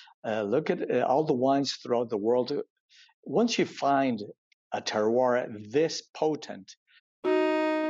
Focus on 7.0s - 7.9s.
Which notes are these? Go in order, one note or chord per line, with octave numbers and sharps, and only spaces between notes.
D#4 F#4